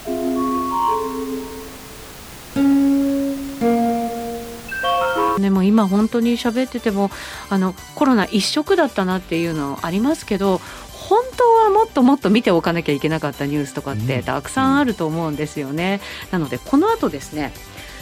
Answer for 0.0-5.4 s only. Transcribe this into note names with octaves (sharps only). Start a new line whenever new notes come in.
C4 F4 G#4 E5 F5
C#6
A#5 C6 C#6
C4 G#4 A4
C#4
A#3
G6 E7
C5 F5 C#6 G7
A#5 E6 F6
E4 G#4 B5 C#6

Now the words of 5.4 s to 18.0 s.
でも今本当に喋っててもあのコロナ一色だったなっていうのありますけど本当はもっともっと見ておかなきゃいけなかったニュースとかってたくさんあると思うんですよね。なのでこの後ですね